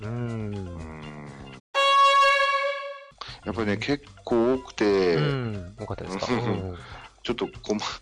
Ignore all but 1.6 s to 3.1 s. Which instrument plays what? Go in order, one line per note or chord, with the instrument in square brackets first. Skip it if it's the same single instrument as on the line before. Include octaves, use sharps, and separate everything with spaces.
[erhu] C#5